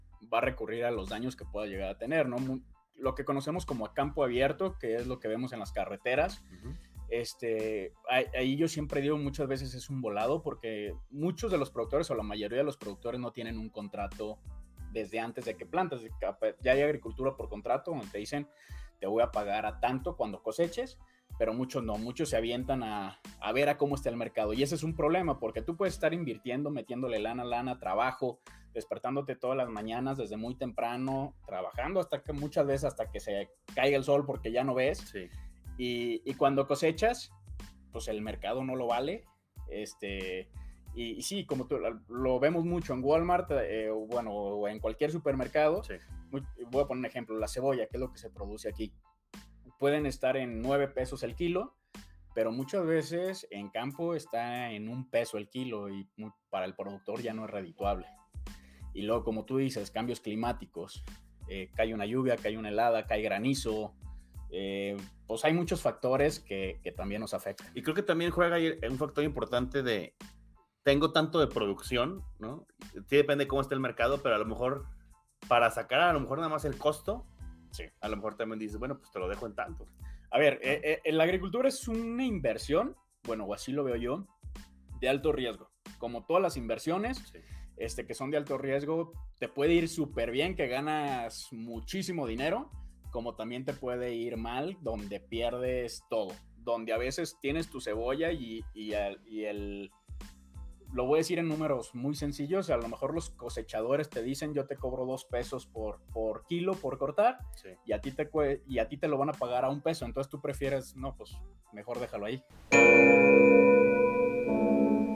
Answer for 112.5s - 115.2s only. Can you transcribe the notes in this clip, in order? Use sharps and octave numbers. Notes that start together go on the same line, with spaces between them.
C#2 A#2 C#3 B4 D7 D#7
C#2 A3